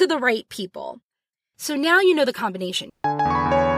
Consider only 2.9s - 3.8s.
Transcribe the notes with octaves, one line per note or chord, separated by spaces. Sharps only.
D3 G#5
G#5
E2
C#6
B5
E2
C#5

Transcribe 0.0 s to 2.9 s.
the right people. So now you know the combination.